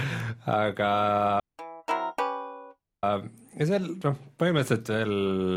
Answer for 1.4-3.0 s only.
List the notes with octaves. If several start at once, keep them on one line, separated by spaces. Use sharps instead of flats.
E3
F#3 C4 E4 A#4
C#4 G4 B4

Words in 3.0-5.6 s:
ja seal noh, põhimõtteliselt veel